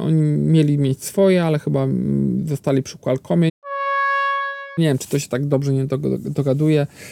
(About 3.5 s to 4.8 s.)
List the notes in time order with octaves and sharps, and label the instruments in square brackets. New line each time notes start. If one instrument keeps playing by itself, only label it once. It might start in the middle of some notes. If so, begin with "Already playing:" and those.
[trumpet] C#5